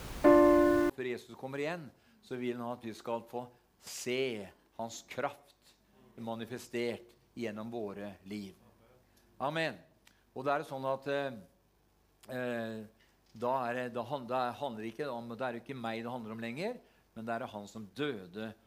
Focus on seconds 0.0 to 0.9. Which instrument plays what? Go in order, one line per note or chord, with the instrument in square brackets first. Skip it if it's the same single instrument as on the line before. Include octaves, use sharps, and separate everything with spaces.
[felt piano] D4 F4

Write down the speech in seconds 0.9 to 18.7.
før Jesus kommer igjen, så vil han at vi skal få se Hans kraft manifestert gjennom våre liv. Amen. Og det er sånn at eh, eh, da, er, da, da, handler ikke om, det er ikke meg det handler om lenger, men det er han som døde